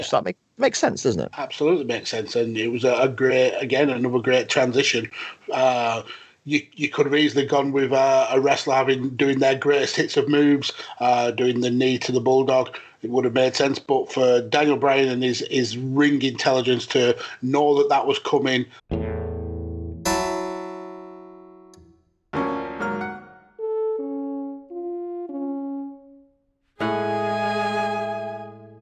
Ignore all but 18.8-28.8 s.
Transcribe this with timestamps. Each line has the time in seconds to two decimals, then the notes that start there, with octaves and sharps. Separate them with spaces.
18.91 E2 A2
20.06 F#3 E4 A5
22.33 D2 F3 A#3 C#4
22.80 G#2 F#3 A#3 F6
23.01 F#5
23.59 A4
23.99 C#4
24.71 F4
25.29 C#4
26.80 A2 G#3 G#4 E5 F#5 G#5